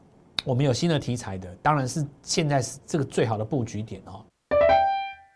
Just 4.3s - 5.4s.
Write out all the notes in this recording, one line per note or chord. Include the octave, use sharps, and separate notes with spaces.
D5
E5
G5